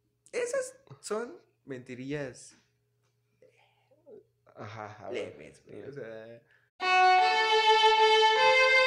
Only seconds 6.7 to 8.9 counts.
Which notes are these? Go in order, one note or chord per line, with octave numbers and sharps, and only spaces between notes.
F#4
A4
A4
C5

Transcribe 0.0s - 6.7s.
esas son mentirillas Ajá, leves, güey. O sea,